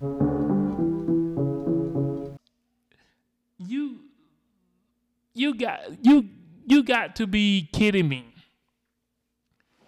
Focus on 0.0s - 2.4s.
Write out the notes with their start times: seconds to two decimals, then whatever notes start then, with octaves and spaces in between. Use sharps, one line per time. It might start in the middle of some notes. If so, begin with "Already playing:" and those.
Already playing: C#3
0.20 D2
0.49 G3
0.78 E3
1.08 E3
1.37 C#3
1.67 E3
1.95 C#3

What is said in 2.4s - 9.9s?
You you got you you got to be kidding me.